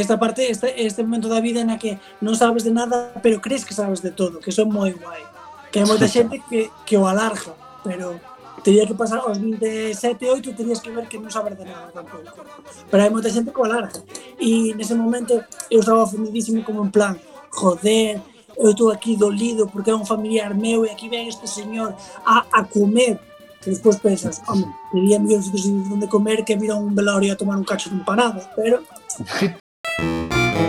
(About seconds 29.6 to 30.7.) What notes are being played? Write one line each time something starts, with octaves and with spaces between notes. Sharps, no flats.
E5
E2
B1 F4 D6
G#2 E3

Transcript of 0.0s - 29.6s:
esta parte, este, este momento da vida na que non sabes de nada, pero crees que sabes de todo, que son moi guai. Que hai moita xente que, que o alarga, pero teria que pasar aos 27, 8, terías que ver que non sabes de nada tampouco. Pero hai moita xente que o alarga. E nese momento eu estaba ofendidísimo como en plan, joder, eu estou aquí dolido porque é un familiar meu e aquí ven este señor a, a comer que despois pensas, home, teria mellor de sitios onde comer que vir a un velorio a tomar un cacho de empanada, pero Si